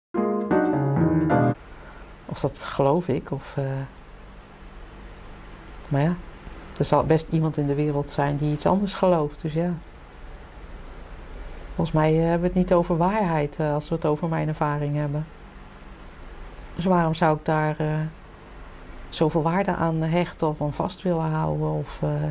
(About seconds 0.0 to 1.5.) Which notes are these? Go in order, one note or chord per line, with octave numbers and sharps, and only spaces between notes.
G#3 A#3 F4
F#3 D4 D#4 F#4
C#3
E2 D#3
B2 G#3 D4 F5